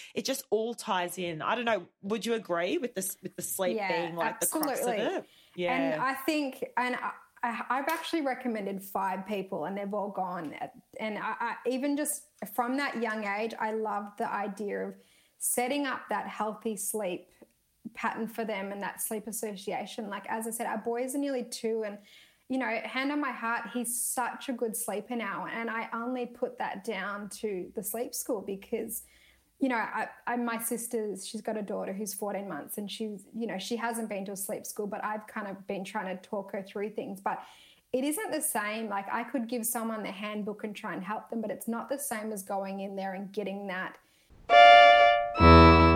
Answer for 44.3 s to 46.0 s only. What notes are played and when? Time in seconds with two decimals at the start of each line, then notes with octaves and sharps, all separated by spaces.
44.51 D5 F5
45.38 E2 E4 E6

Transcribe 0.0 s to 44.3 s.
It just all ties in. I don't know. Would you agree with this, with the sleep yeah, being like absolutely. the crux of it? Yeah. And I think, and I, I've actually recommended five people and they've all gone. And I, I, even just from that young age, I loved the idea of setting up that healthy sleep pattern for them and that sleep association. Like, as I said, our boys are nearly two, and you know, hand on my heart, he's such a good sleeper now. And I only put that down to the sleep school because, you know, I, I, my sister's, she's got a daughter who's 14 months and she's, you know, she hasn't been to a sleep school, but I've kind of been trying to talk her through things. But it isn't the same. Like, I could give someone the handbook and try and help them, but it's not the same as going in there and getting that